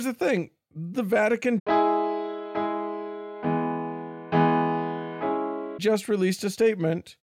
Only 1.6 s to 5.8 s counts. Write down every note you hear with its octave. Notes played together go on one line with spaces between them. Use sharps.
G#3 E4 G#4
G#3 E4 G#4
E3 G#3 B3
E3 G#3 B3
G#3 C#4 E4 G#4